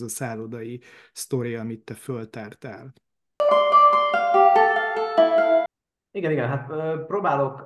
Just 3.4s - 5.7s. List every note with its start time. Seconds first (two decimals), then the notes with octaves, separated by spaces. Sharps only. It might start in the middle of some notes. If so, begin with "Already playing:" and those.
Already playing: D5
3.51 C6
3.72 D5
3.93 C6
4.14 F5
4.34 G4
4.56 A4
4.76 F5
4.96 A4
5.18 E4
5.38 F5